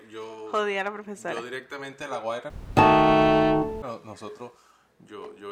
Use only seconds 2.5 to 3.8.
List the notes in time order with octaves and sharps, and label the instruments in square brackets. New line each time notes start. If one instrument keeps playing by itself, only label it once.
[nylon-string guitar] D#3 F#4 A5 [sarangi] A3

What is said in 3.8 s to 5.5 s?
no- nosotros, yo, yo